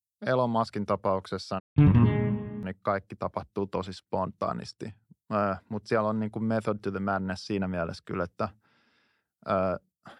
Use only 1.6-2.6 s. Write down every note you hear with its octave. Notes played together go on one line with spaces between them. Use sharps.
D3
F#2
A#2
G#3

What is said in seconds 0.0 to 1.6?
Elon Muskin tapauksessa